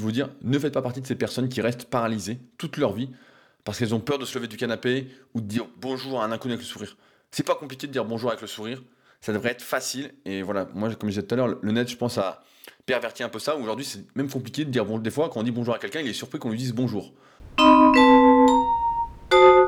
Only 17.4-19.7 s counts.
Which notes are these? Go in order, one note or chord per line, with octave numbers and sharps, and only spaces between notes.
C4 D#4 D#5 B5
C4 B4 A5
A#5
F#4 C5 A5 D#6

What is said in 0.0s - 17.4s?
vous dire, ne faites pas partie de ces personnes qui restent paralysées toute leur vie parce qu'elles ont peur de se lever du canapé ou de dire bonjour à un inconnu avec le sourire. C'est pas compliqué de dire bonjour avec le sourire. Ça devrait être facile. Et voilà, moi, comme je disais tout à l'heure, le net, je pense, a perverti un peu ça. Aujourd'hui, c'est même compliqué de dire bonjour. Des fois, quand on dit bonjour à quelqu'un, il est surpris qu'on lui dise bonjour.